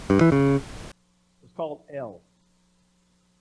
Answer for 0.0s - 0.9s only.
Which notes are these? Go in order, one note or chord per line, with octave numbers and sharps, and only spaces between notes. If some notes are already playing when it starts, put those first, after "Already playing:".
G2
E3
C#3